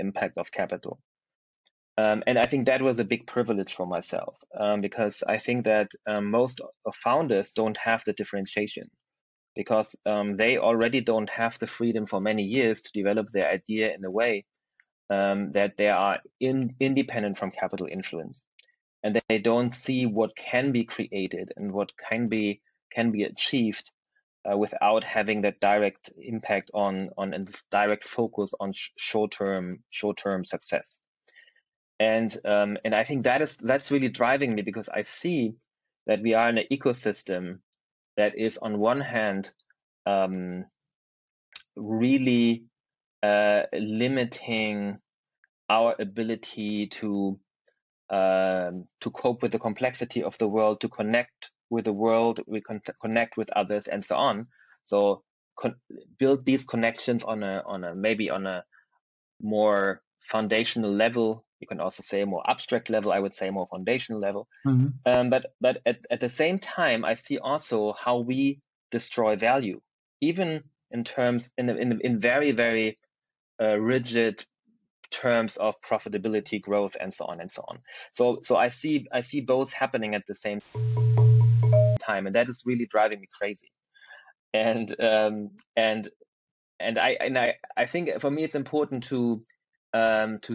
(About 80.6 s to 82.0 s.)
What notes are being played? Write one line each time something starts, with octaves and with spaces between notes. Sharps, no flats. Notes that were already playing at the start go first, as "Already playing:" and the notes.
A#2
A#2
A#2
A#2
A#2
D#5